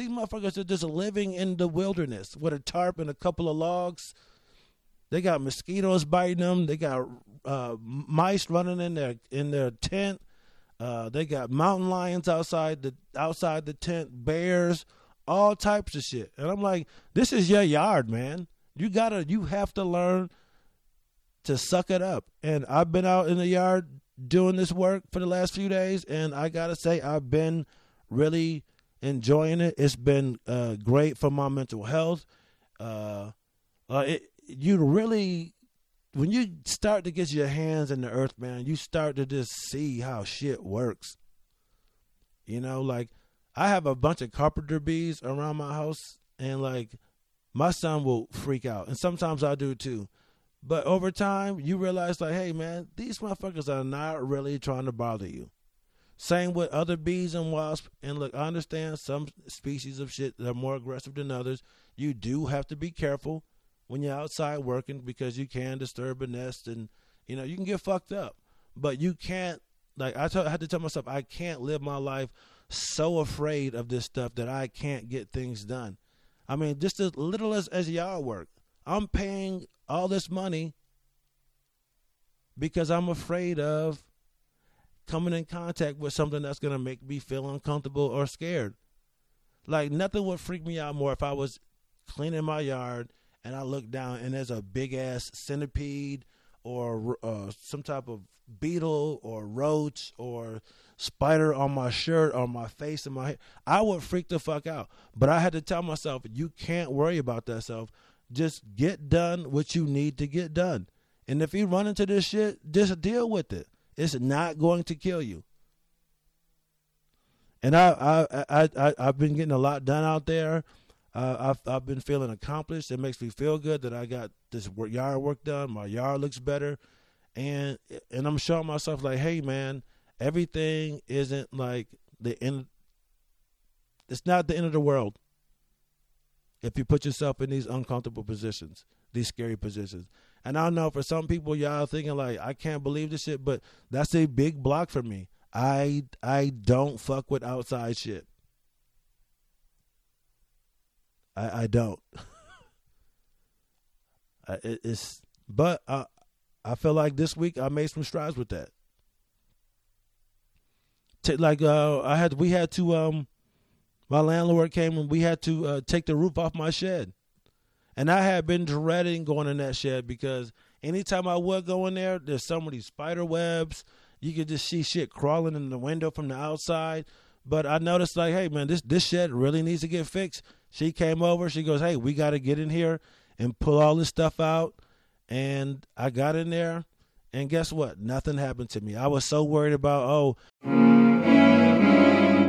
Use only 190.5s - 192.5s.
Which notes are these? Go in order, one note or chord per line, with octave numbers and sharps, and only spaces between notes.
C#3 F3 A#3
G#2 E3 A#3 C#4 E4
G2 F3 G#3 C#4 E4